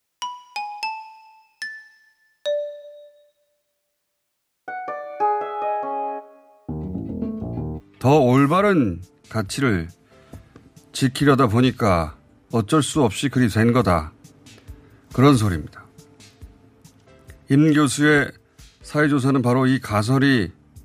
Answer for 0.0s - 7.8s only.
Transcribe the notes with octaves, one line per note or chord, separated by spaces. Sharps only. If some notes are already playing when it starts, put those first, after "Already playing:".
B5
G#5
A5
A6
D5
F#5
D5
G#4
E5
D#5
C#4
D#2
F#2
A1
E1
A3
A#1
D#2